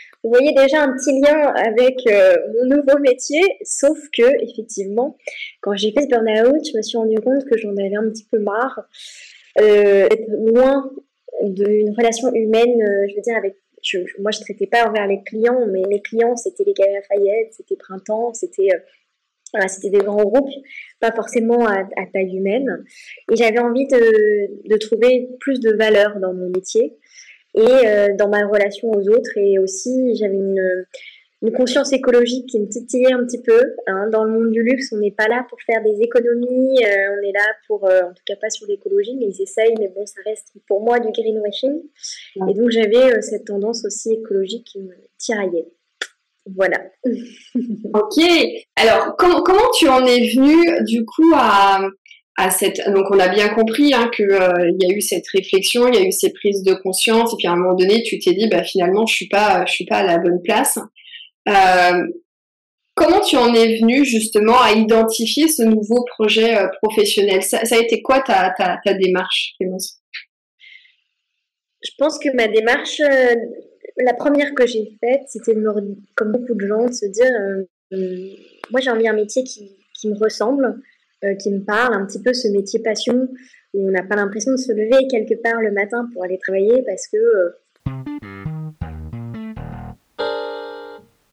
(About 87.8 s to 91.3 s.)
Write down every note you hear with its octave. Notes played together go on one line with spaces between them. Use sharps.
C3
D4
G2
D#3
D#2
A#2
A3
D#1
D#1
D4 G#4 A#4 C5 D5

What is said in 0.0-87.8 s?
vous voyez déjà un petit lien avec euh, mon nouveau métier, sauf que effectivement, quand j'ai fait ce burn-out, je me suis rendu compte que j'en avais un petit peu marre euh, d'être loin d'une relation humaine, euh, je veux dire, avec moi, je traitais pas envers les clients, mais les clients, c'était les Galeries Lafayette, c'était Printemps, c'était euh, c'était des grands groupes, pas forcément à, taille humaine. Et j'avais envie de, de, trouver plus de valeur dans mon métier et euh, dans ma relation aux autres. Et aussi, j'avais une, une conscience écologique qui me titillait un petit peu. Hein. Dans le monde du luxe, on n'est pas là pour faire des économies, euh, on est là pour, euh, en tout cas pas sur l'écologie, mais ils essayent, mais bon, ça reste pour moi du greenwashing. Et donc j'avais euh, cette tendance aussi écologique qui me tiraillait. Voilà. ok. Alors, comment, tu en es venu du coup à, à cette. Donc on a bien compris hein, que il y a eu cette réflexion, il y a eu ces prises de conscience, et puis à un moment donné, tu t'es dit, bah finalement, je suis suis pas à la bonne place. Comment tu en es venu justement à identifier ce nouveau projet euh, professionnel? Ça, a été quoi ta, ta, ta démarche, Clémence? Je pense que ma démarche, euh, la première que j'ai faite, c'était comme beaucoup de gens, de se dire, euh, moi j'ai envie un métier qui, qui me ressemble, qui me parle, un petit peu ce métier passion, où on n'a pas l'impression de se lever quelque part le matin pour aller travailler parce que